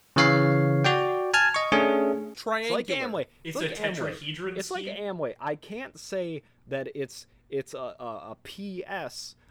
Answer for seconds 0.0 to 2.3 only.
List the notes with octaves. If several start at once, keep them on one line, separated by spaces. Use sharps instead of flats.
C#3 E3 C#5 F5 C7
F#4 D5 G5
G#5 A5 F6 G#6
D#5 C#6
A3 C#4 D4 G#4